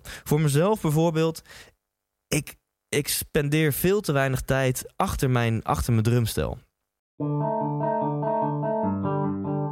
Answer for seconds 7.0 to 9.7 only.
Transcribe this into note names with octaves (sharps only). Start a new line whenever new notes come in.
D3
A3 D#4
D3
A3 D#4
D3
A3 D#4
D3
A3 D#4
G2
D3 G3
G2
D3 G3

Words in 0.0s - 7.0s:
Voor mezelf bijvoorbeeld, ik, ik spendeer veel te weinig tijd achter mijn, achter mijn drumstel.